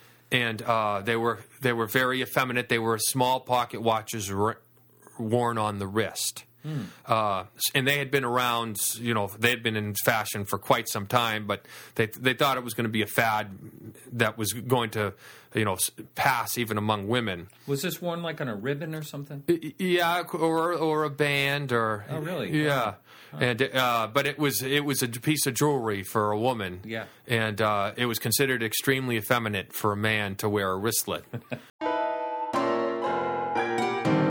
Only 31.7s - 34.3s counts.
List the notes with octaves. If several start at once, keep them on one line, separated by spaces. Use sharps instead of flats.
D#4 E4 B4 A5
A#2 C#4 A#4 C#5 D5 E5 G5 C6
F1 C5 G#5 B5
A#2 A#4 G5 G#6
G4 F#5 B5
A#1 D3 D#3 G3 C4 C5